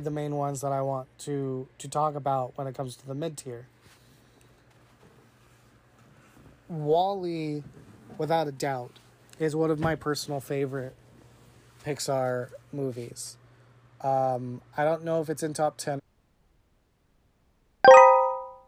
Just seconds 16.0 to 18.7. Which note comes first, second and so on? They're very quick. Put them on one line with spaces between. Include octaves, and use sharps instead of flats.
G5 C5 A#5 D#6 B5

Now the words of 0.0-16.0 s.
the main ones that I want to to talk about when it comes to the mid tier. WALL-E, without a doubt, is one of my personal favorite Pixar movies. Um, I don't know if it's in top 10